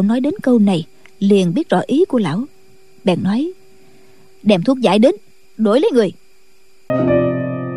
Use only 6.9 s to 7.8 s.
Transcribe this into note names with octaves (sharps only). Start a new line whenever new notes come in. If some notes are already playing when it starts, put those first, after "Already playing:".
Already playing: C3 D#5
F3
D5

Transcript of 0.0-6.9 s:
nói đến câu này liền biết rõ ý của lão. Bèn nói đem thuốc giải đến đổi lấy người.